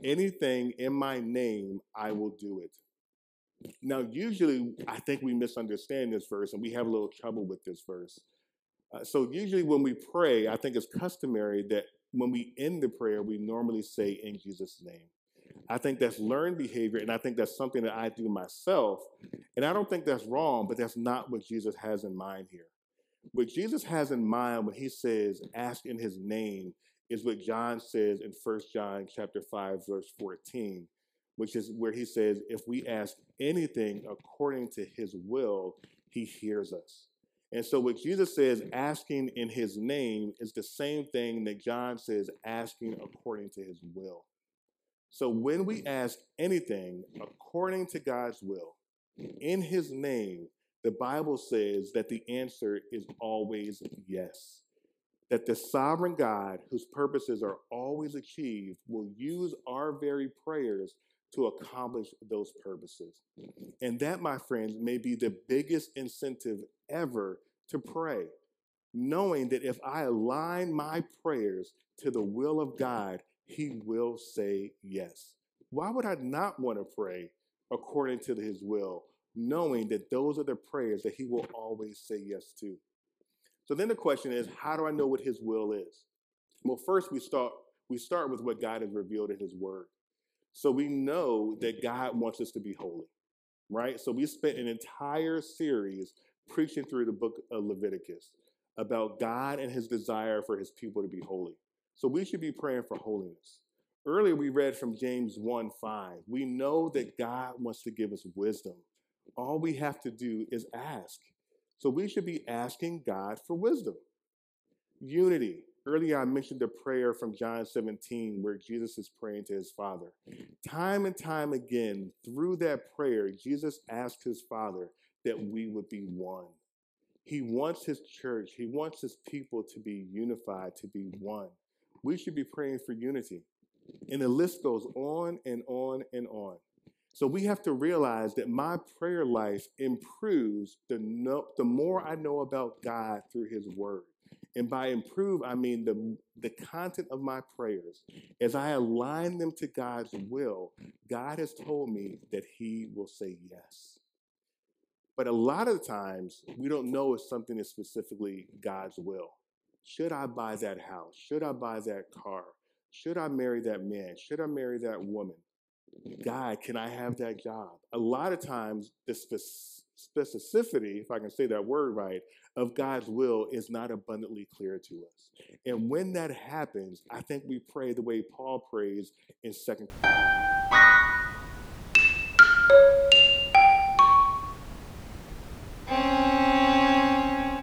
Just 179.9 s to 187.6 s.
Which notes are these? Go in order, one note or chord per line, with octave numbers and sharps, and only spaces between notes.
G5 G6
B5 C#6 D#6 F#6 A#6
E7
F6
C#5
F7
G5
C#6
C4 C#4